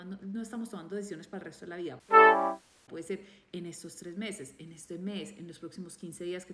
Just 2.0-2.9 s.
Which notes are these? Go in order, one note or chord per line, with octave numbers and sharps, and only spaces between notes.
G3 C#4 E4 G4 A4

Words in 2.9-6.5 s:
Puede ser en estos tres meses, en este mes, en los próximos 15 días que